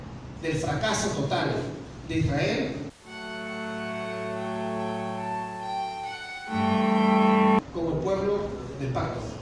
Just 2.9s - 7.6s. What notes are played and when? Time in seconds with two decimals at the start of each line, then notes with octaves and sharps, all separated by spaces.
3.06 A2 F#3 A3 F#5
3.48 F#5
3.91 F#5
4.34 G5
4.77 G5
5.20 A5
5.62 G5
6.05 F#5
6.48 G2 E3 A3 G5
6.91 G5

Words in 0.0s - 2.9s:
del fracaso total de Israel